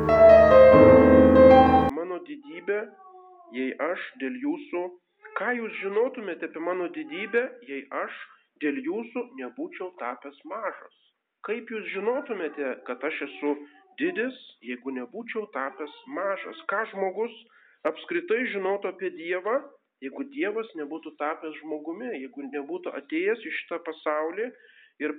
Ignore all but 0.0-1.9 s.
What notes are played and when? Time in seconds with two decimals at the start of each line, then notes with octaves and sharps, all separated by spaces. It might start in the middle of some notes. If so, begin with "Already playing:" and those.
Already playing: D#2 D#3 A3
0.09 E5
0.29 D#5
0.51 C5
0.72 E2 D#3 A3 C4 C5
1.35 C5
1.51 G5
1.66 G5